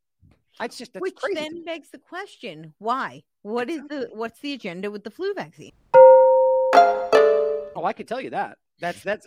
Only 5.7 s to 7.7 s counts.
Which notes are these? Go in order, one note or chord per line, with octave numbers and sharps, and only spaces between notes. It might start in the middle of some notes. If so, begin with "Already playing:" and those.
C5 A#5
G#3 A4 F5
G#3 A4 D5 E5